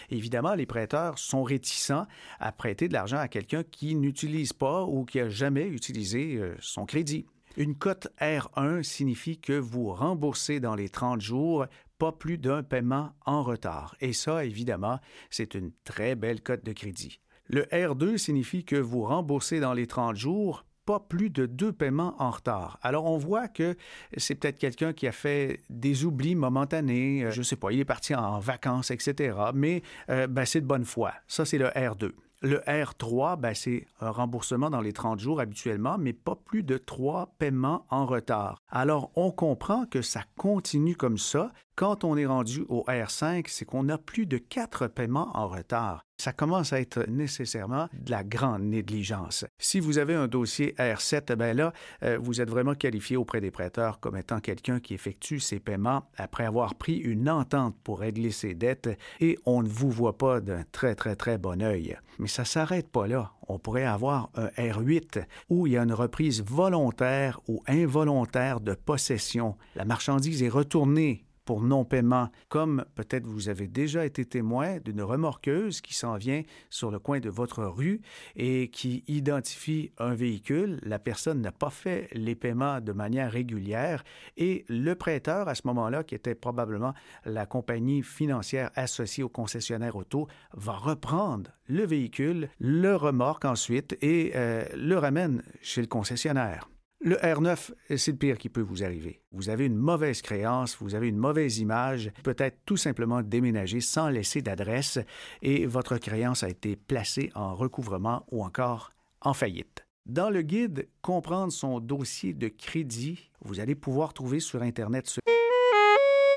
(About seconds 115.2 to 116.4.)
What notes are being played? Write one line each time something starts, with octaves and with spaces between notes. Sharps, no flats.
A#4
B4
G#4
C#5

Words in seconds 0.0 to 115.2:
Évidemment, les prêteurs sont réticents à prêter de l'argent à quelqu'un qui n'utilise pas ou qui a jamais utilisé euh, son crédit. Une cote R1 signifie que vous remboursez dans les 30 jours pas plus d'un paiement en retard. Et ça, évidemment, c'est une très belle cote de crédit. Le R2 signifie que vous remboursez dans les 30 jours pas plus de deux paiements en retard. Alors on voit que c'est peut-être quelqu'un qui a fait des oublis momentanés, euh, je ne sais pas, il est parti en vacances, etc. Mais euh, ben, c'est de bonne foi. Ça, c'est le R2. Le R3, ben, c'est un remboursement dans les 30 jours habituellement, mais pas plus de trois paiements en retard. Alors, on comprend que ça continue comme ça. Quand on est rendu au R5, c'est qu'on a plus de quatre paiements en retard ça commence à être nécessairement de la grande négligence. Si vous avez un dossier R7, ben là, euh, vous êtes vraiment qualifié auprès des prêteurs comme étant quelqu'un qui effectue ses paiements après avoir pris une entente pour régler ses dettes et on ne vous voit pas d'un très très très bon œil. Mais ça s'arrête pas là. On pourrait avoir un R8 où il y a une reprise volontaire ou involontaire de possession. La marchandise est retournée pour non-paiement, comme peut-être vous avez déjà été témoin d'une remorqueuse qui s'en vient sur le coin de votre rue et qui identifie un véhicule. La personne n'a pas fait les paiements de manière régulière et le prêteur, à ce moment-là, qui était probablement la compagnie financière associée au concessionnaire auto, va reprendre le véhicule, le remorque ensuite et euh, le ramène chez le concessionnaire. Le R9, c'est le pire qui peut vous arriver. Vous avez une mauvaise créance, vous avez une mauvaise image, peut-être tout simplement déménager sans laisser d'adresse et votre créance a été placée en recouvrement ou encore en faillite. Dans le guide Comprendre son dossier de crédit, vous allez pouvoir trouver sur Internet ce